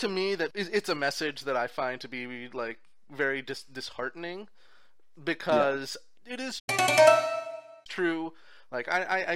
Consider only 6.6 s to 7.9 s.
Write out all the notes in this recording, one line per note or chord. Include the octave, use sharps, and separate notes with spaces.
G4
F#4
D4
D#4
E5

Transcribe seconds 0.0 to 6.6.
to me that it's a message that I find to be like very dis- disheartening because it is